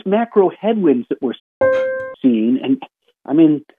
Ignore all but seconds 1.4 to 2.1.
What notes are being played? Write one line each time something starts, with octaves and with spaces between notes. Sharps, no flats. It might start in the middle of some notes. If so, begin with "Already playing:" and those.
C5